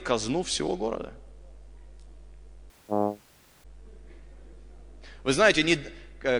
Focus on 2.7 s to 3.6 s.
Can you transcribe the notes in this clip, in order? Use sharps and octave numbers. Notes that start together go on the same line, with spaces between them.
G#2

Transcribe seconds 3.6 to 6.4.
Вы знаете, не, э,